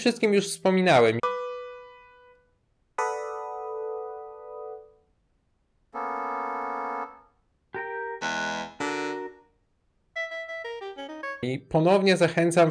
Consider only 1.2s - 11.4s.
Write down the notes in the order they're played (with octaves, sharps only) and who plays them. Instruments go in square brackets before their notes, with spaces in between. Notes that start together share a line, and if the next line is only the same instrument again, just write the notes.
[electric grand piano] B4 [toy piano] D6
[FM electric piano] A4 B4 D5 F#5 B5 D#6
[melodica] A#3 B3 C#4 A4
[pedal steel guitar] G4 A#4 G5
[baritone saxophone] E2 [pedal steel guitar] G#3 B4 F#5
[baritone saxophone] D3 [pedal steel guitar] D4 F#4 A#4
[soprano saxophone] E5
E5
E5
A#4
G4
C#4
D#4
C#5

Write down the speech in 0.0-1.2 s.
wszystkim już wspominałem